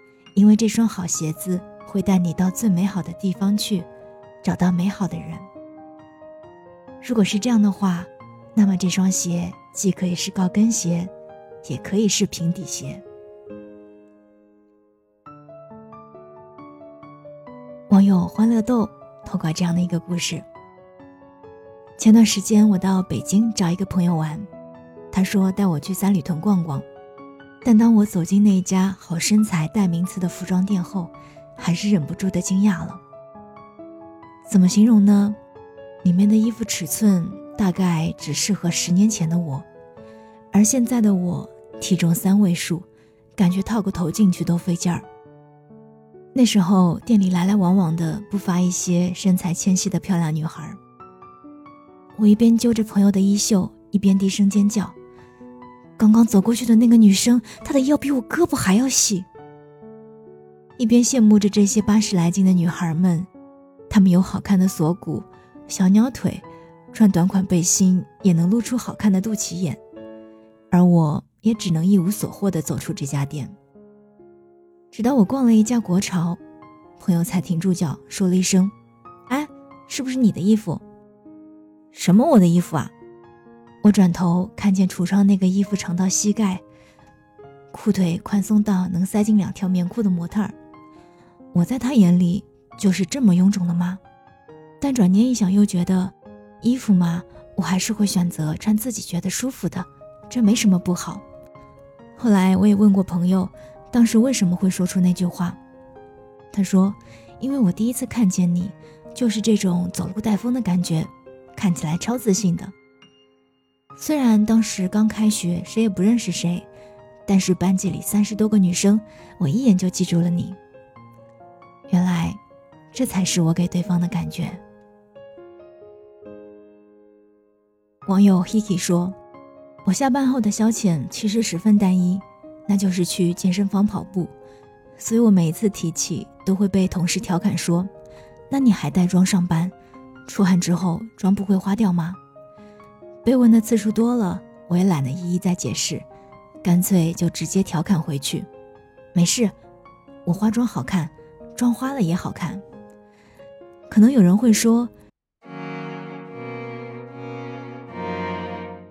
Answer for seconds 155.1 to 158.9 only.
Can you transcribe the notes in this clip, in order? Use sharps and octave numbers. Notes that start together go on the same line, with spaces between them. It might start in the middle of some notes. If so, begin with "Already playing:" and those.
D#3 F#3 A#3 C#4
B2 A#3 C#4
B2 A#3 C#4
F#2 F3 A#3 D#4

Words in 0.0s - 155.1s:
因为这双好鞋子会带你到最美好的地方去，找到美好的人。如果是这样的话，那么这双鞋既可以是高跟鞋，也可以是平底鞋。网友欢乐豆投稿这样的一个故事：前段时间我到北京找一个朋友玩，他说带我去三里屯逛逛。但当我走进那家好身材代名词的服装店后，还是忍不住的惊讶了。怎么形容呢？里面的衣服尺寸大概只适合十年前的我，而现在的我体重三位数，感觉套个头进去都费劲儿。那时候店里来来往往的不乏一些身材纤细的漂亮女孩。我一边揪着朋友的衣袖，一边低声尖叫。刚刚走过去的那个女生，她的腰比我胳膊还要细。一边羡慕着这些八十来斤的女孩们，她们有好看的锁骨、小鸟腿，穿短款背心也能露出好看的肚脐眼，而我也只能一无所获地走出这家店。直到我逛了一家国潮，朋友才停住脚，说了一声：“哎，是不是你的衣服？”“什么我的衣服啊？”我转头看见橱窗那个衣服长到膝盖，裤腿宽松到能塞进两条棉裤的模特儿。我在他眼里就是这么臃肿的吗？但转念一想，又觉得衣服嘛，我还是会选择穿自己觉得舒服的，这没什么不好。后来我也问过朋友，当时为什么会说出那句话？他说：“因为我第一次看见你，就是这种走路带风的感觉，看起来超自信的。虽然当时刚开学，谁也不认识谁，但是班级里三十多个女生，我一眼就记住了你。”原来，这才是我给对方的感觉。网友 Hiki 说：“我下班后的消遣其实十分单一，那就是去健身房跑步。所以我每一次提起，都会被同事调侃说：‘那你还带妆上班？出汗之后妆不会花掉吗？’被问的次数多了，我也懒得一一再解释，干脆就直接调侃回去：‘没事，我化妆好看。’”妆花了也好看。可能有人会说，